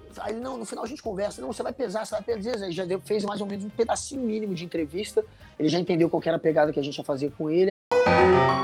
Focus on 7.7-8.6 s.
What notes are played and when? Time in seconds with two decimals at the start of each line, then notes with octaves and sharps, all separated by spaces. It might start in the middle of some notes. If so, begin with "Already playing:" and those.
7.91 B4
8.06 F2
8.18 F#3
8.33 C3
8.49 C#6